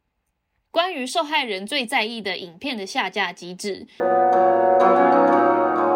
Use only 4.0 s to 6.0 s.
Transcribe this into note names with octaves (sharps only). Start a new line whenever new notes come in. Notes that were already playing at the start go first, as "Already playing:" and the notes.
Already playing: A#2 F#3 B3
A#2 F#3
A#2 F#3 B3
C#4
D#4
A#2 F#3
A#2 G#3